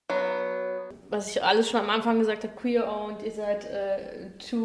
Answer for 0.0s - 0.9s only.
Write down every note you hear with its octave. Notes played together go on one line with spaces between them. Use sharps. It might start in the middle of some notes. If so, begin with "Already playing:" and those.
F#3 B3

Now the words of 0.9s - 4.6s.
was ich alles schon am Anfang gesagt habe, queer-owned, ihr seid äh,